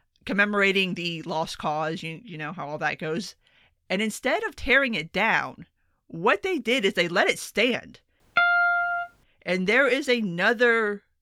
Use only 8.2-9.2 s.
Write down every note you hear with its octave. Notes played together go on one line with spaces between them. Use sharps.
F5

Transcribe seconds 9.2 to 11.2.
And there is another